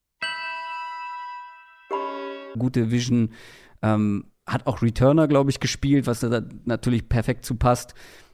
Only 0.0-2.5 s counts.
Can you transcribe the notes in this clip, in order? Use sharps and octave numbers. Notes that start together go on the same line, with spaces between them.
E5 B5 G6 F#7
C#4 G4 D#5 B5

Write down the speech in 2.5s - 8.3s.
Gute Vision. Ähm, hat auch Returner, glaube ich, gespielt, was da natürlich perfekt zu passt.